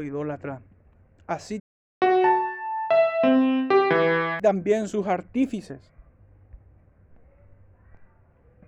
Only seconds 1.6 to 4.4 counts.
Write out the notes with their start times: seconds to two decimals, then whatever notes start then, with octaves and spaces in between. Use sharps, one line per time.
2.02 F#4
2.24 A5
2.90 E5
3.23 C4
3.70 G4
3.90 E3